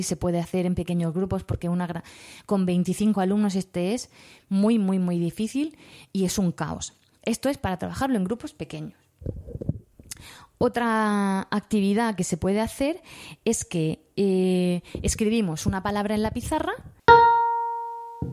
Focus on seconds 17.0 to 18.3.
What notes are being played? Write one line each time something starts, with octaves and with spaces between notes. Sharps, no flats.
A#4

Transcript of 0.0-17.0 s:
y se puede hacer en pequeños grupos porque una con 25 alumnos este es muy, muy, muy difícil y es un caos. Esto es para trabajarlo en grupos pequeños. Otra actividad que se puede hacer es que eh, escribimos una palabra en la pizarra,